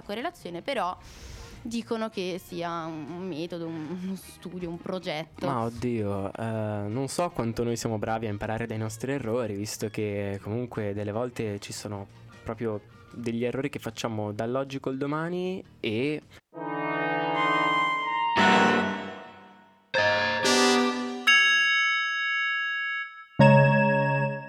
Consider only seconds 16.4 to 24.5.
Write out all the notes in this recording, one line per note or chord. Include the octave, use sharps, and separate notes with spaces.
D3 E3 D#4
C6
A#5
G2 A#3 E5 F#5
C5 D#5 A#5 G#6 A6
B3 D4 G4
E6 G#6 C#7 F7
C#3 G#3 C#5 A#5 G#6 E7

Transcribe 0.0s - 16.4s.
correlazione, però dicono che sia un metodo, un- uno studio, un progetto. Ma oddio, eh, non so quanto noi siamo bravi a imparare dai nostri errori, visto che comunque delle volte ci sono proprio degli errori che facciamo dall'oggi col domani e